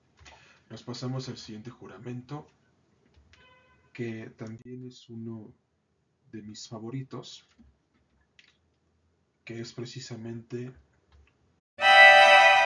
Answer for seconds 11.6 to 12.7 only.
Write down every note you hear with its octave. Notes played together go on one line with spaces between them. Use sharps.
D5 E5 F#5 G5 B5 D#6